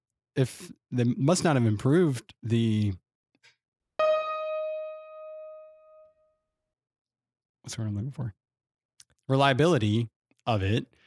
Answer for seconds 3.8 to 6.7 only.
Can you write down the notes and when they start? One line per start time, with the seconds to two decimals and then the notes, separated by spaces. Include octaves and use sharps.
3.99 D#5 D#6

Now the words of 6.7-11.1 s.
what's the word I'm looking for? Reliability of it.